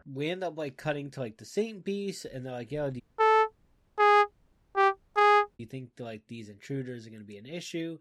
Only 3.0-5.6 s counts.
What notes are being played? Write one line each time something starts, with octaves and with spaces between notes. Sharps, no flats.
A4
G#4
G4
G#4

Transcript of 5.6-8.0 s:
you think like these intruders are gonna be an issue?